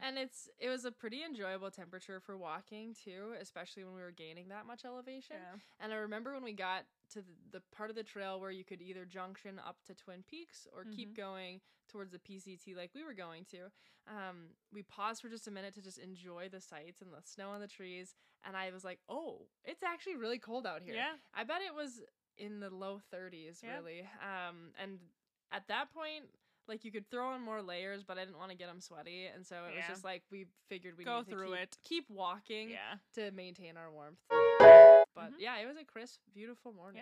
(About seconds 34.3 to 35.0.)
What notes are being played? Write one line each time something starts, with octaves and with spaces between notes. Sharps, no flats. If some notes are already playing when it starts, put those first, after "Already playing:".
Already playing: A#4 C#5
G#4 B4 C#5 E5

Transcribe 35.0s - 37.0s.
But Mhm. yeah, it was a crisp, beautiful morning.